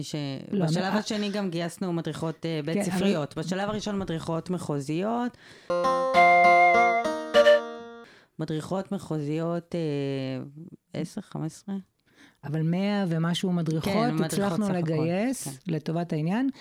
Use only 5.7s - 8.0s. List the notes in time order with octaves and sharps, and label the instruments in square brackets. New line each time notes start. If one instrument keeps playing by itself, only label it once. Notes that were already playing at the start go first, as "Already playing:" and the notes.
Already playing: [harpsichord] F3
C4
[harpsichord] F3 [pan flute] F5
[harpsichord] F3
A#3
D#4
[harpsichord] A#3 [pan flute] D5
[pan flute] D5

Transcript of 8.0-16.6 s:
מדריכות מחוזיות אה, 10, 15? אבל 100 ומשהו מדריכות, כן, מדריכות הצלחנו הכל, לגייס כן. לטובת העניין.